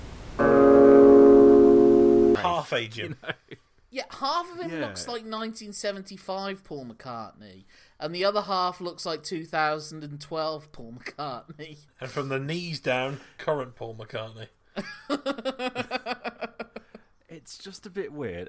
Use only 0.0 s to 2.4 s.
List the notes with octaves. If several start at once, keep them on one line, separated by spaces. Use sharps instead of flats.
A#2 C#3